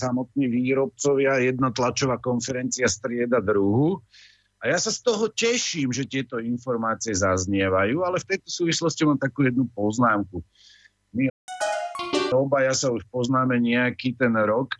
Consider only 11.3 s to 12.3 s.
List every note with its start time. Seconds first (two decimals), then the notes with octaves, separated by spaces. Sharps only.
11.48 F#5
11.60 D#5 E5 G#5 F#6
11.72 F5
11.95 F4 C#6
12.13 D4 F#4 G4 D5